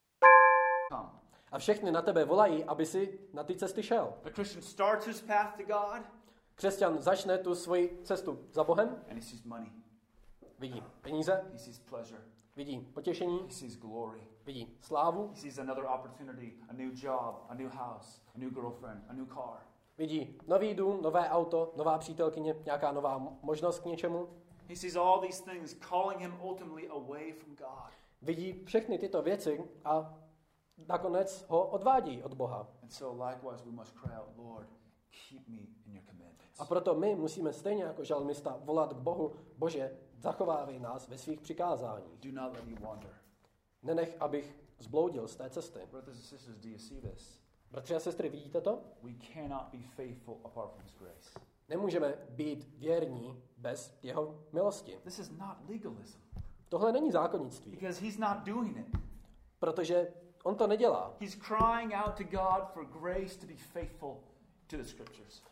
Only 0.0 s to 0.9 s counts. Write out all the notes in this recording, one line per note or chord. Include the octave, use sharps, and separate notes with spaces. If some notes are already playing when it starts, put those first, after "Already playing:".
C5 A5 C6 G#6 A6 D7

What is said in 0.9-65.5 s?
come. a všechny na tebe volají, aby si na ty cesty šel. The Christian starts his path to God, Křesťan začne tu svoji cestu za Bohem, and he sees money, vidí peníze, he sees pleasure, vidí potěšení, he sees glory, vidí slávu, he sees another opportunity, a new job, a new house, a new girlfriend, a new car. vidí nový dům, nové auto, nová přítelkyně, nějaká nová možnost k něčemu. He sees all these things calling him ultimately away from God. Vidí všechny tyto věci a nakonec ho odvádí od Boha. And so, likewise, we must cry out, Lord, keep me in your commandments. A proto my musíme stejně jako žalmista volat k Bohu, Bože, zachovávej nás ve svých přikázáních. Do not let me wander. Nenech, abych zbloudil z té cesty. Brothers and sisters, do you see this? Bratři a sestry, vidíte to? We cannot be faithful apart from His grace. Nemůžeme být věrní bez jeho milosti. This is not legalism Tohle není zákonnictví, because He's not doing it. protože on to nedělá. He's crying out to God for grace to be faithful to the scriptures.